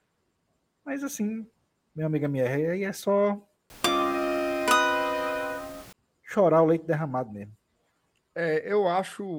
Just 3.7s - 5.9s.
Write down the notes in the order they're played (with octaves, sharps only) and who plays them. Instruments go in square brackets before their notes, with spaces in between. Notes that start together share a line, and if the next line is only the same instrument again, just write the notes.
[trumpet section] C4 D#5 [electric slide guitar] C#4 F4 [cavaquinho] D6
[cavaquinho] B4 D#6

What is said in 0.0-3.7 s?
Mas assim, meu amigo minha, aí é só